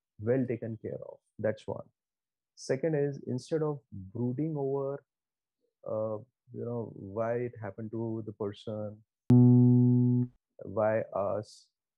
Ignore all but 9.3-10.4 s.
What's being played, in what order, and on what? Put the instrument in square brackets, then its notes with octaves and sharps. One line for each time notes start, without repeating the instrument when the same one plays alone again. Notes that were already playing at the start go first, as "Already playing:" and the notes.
Already playing: [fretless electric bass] B2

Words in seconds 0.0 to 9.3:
well taken care of. That's one. Second is instead of brooding over uh, you know why it happened to the person